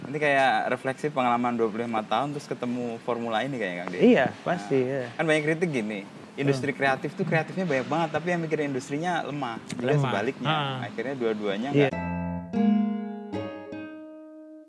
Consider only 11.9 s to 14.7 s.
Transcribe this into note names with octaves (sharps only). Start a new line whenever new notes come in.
F2 E5
G#3 A#3
D#4 E4 G#4 C#5
D#4